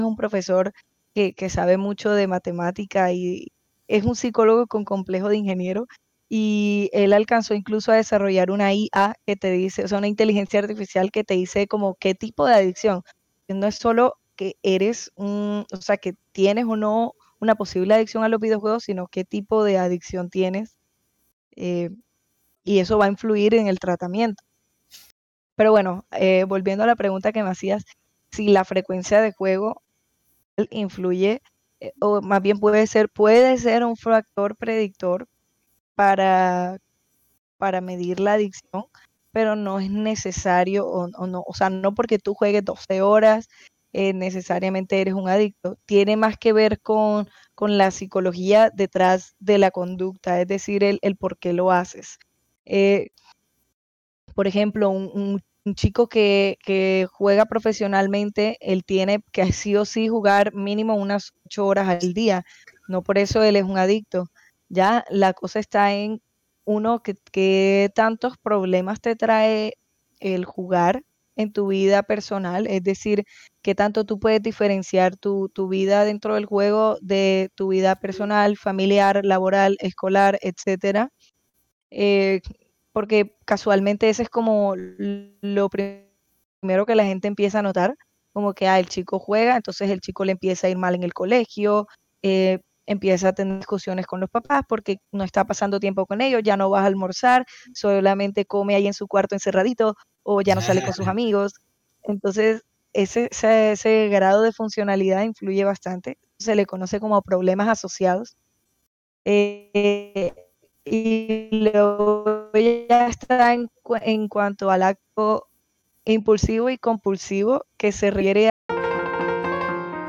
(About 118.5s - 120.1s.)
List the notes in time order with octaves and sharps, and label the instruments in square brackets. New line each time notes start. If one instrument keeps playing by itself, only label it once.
[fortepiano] F3 A#4
C5
A#4
C5
F3 A#4
C5
A#4
F3 C5
A#4
F3 C5
C#5
C5
F3
D#4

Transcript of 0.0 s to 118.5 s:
un profesor que, que sabe mucho de matemática y es un psicólogo con complejo de ingeniero y él alcanzó incluso a desarrollar una IA que te dice, o sea, una inteligencia artificial que te dice como qué tipo de adicción. No es solo que eres un, o sea, que tienes o no una posible adicción a los videojuegos, sino qué tipo de adicción tienes. Eh, y eso va a influir en el tratamiento. Pero bueno, eh, volviendo a la pregunta que me hacías, si la frecuencia de juego influye, eh, o más bien puede ser, puede ser un factor predictor para, para medir la adicción, pero no es necesario, o, o, no, o sea, no porque tú juegues 12 horas eh, necesariamente eres un adicto. Tiene más que ver con, la psicología detrás de la conducta, es decir, el, por qué lo haces. Eh, por ejemplo, un, chico que, juega profesionalmente, él tiene que sí o sí jugar mínimo unas ocho horas al día. No por eso él es un adicto. Ya la cosa está en uno que, que tantos problemas te trae el jugar en tu vida personal, es decir, qué tanto tú puedes diferenciar tu, vida dentro del juego de tu vida personal, familiar, laboral, escolar, etcétera. Eh, porque casualmente ese es como lo primero que la gente empieza a notar, como que ah, el chico juega, entonces el chico le empieza a ir mal en el colegio, eh, empieza a tener discusiones con los papás porque no está pasando tiempo con ellos, ya no vas a almorzar, solamente come ahí en su cuarto encerradito o ya no sale con sus amigos. Entonces, ese, ese, grado de funcionalidad influye bastante. Se le conoce como problemas asociados. Eh, y luego ya está en, en, cuanto al acto impulsivo y compulsivo, que se refiere